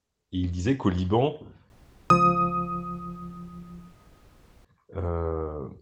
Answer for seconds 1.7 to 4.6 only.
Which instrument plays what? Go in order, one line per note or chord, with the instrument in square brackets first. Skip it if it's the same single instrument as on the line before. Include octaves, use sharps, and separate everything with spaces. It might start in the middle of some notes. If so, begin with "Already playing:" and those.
[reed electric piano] C#2 F3 [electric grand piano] D#6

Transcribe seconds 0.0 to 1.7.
Il disait qu'au Liban,